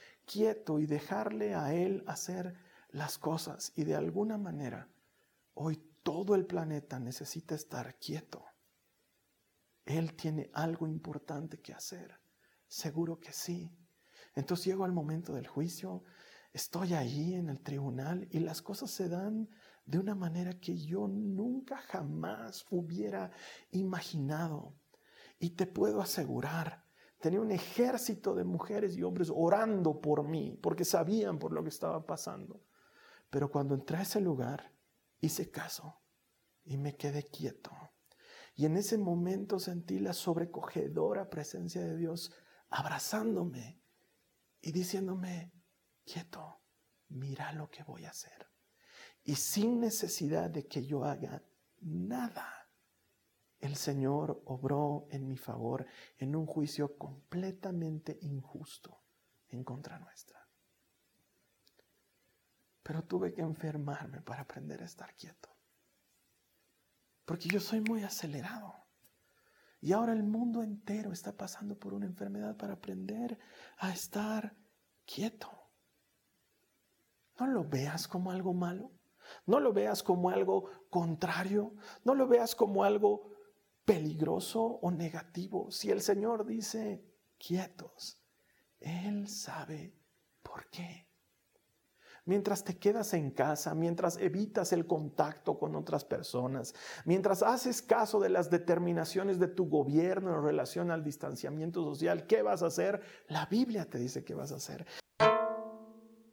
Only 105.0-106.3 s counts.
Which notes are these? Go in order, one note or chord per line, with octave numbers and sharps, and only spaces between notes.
A3 A#3 F4 A4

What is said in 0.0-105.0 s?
quieto y dejarle a Él hacer las cosas. Y de alguna manera, hoy todo el planeta necesita estar quieto. Él tiene algo importante que hacer. Seguro que sí. Entonces llego al momento del juicio, estoy ahí en el tribunal y las cosas se dan de una manera que yo nunca jamás hubiera imaginado. Y te puedo asegurar, tenía un ejército de mujeres y hombres orando por mí, porque sabían por lo que estaba pasando. Pero cuando entré a ese lugar, hice caso y me quedé quieto. Y en ese momento sentí la sobrecogedora presencia de Dios abrazándome y diciéndome, quieto, mira lo que voy a hacer y sin necesidad de que yo haga nada, el Señor obró en mi favor en un juicio completamente injusto en contra nuestra. Pero tuve que enfermarme para aprender a estar quieto. Porque yo soy muy acelerado. Y ahora el mundo entero está pasando por una enfermedad para aprender a estar quieto. No lo veas como algo malo. No lo veas como algo contrario, no lo veas como algo peligroso o negativo. Si el Señor dice quietos, Él sabe por qué mientras te quedas en casa, mientras evitas el contacto con otras personas, mientras haces caso de las determinaciones de tu gobierno en relación al distanciamiento social, ¿qué vas a hacer? La Biblia te dice qué vas a hacer.